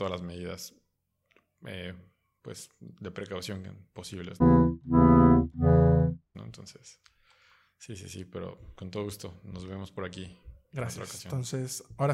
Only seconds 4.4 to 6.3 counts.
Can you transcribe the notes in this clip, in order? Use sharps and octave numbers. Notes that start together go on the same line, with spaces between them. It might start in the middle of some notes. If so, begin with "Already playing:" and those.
Already playing: D#2 C#3 E3 B3 E4
D#2 C#3 E3 B3 E4
E2 C#3 E3 B3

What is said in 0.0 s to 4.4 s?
todas las medidas, eh, pues, de precaución posibles,